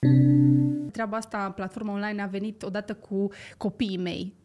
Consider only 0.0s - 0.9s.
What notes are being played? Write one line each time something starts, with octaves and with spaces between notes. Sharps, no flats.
C3 D4